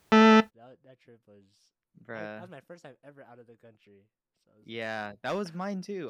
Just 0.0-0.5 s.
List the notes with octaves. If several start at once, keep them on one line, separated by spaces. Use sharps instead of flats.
A3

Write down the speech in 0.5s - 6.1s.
That that trip was. I- that was my first time ever out of the country. So Yeah, that was mine too.